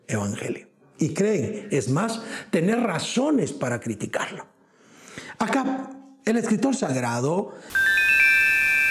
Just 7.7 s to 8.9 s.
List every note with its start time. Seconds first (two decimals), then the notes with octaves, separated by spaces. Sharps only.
7.75 G6
7.86 A6
7.97 D#7
8.09 E7
8.20 D7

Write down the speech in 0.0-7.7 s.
Evangelio. Y creen, es más, tener razones para criticarlo. Acá el escritor sagrado